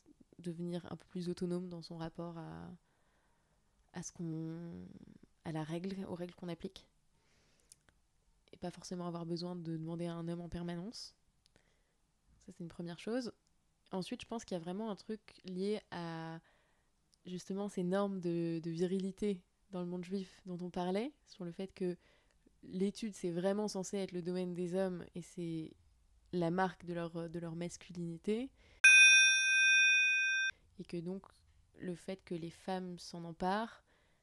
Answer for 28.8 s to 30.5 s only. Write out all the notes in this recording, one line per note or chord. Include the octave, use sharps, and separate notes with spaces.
G6 D#7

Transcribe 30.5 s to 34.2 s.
et que donc le fait que les femmes s'en emparent,